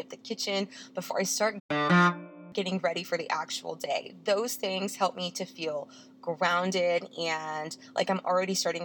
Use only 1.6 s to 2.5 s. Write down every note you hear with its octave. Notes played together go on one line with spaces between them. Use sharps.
D3
F3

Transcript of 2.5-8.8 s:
getting ready for the actual day. Those things help me to feel grounded and like I'm already starting